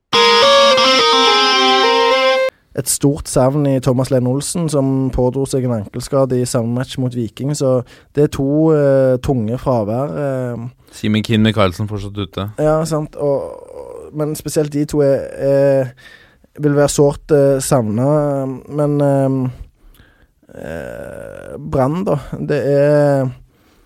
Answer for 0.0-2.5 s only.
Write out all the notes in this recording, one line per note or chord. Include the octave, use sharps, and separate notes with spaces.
G#3 A#4
A#3 C#5
C5
A#3
C4
D#4 A#4
C4
G#4
G4
A#4
C5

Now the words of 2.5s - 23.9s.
et stort savn i Thomas Lene Olsen, som pådro seg en ankelskade i samme match mot Viking. Så det er to uh, tunge fravær. Uh, Simen Kinn Michaelsen fortsatt ute. ja, sant. Og, men spesielt de to er, er, vil være sårt uh, savna. Men eh, eh, Brann, da. Det er